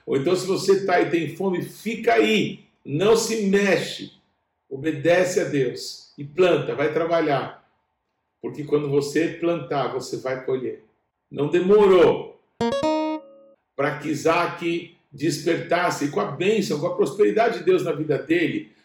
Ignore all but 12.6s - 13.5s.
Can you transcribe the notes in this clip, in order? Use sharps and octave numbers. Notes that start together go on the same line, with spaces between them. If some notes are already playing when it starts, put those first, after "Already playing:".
A#3
C#5
D#4